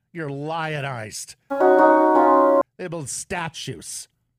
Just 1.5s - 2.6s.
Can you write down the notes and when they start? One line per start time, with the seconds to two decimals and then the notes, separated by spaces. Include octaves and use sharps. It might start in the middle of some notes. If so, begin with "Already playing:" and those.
Already playing: C#4
1.60 D#4 F#4
1.78 D#4 F#4
2.15 C#4 F4